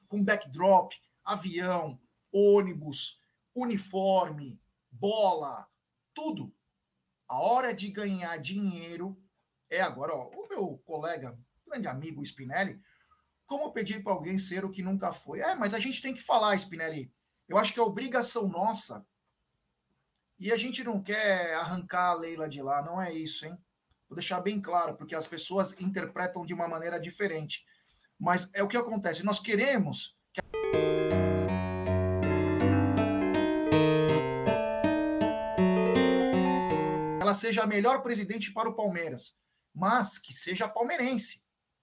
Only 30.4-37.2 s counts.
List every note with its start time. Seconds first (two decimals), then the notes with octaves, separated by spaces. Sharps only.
30.54 A4
30.64 G4
30.73 D#3 F#4
30.98 F#4
31.10 F#2
31.23 F#4
31.48 F#3
31.86 F#2
32.23 D3 D#4
32.30 F#4
32.38 D#4
32.48 D#4
32.60 G2 C4
32.72 D4
32.97 A3 D4
33.22 F#4
33.34 D#4
33.66 A4
33.72 D#3 A#4
34.09 C3
34.46 A3 D5
34.84 D#4
35.21 A3
35.58 F#3
35.77 A4
35.86 A#4
35.95 C4 C5
36.20 F#5
36.33 F#3
36.45 A5
36.70 D#3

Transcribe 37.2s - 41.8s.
ela seja a melhor presidente para o Palmeiras, mas que seja palmeirense.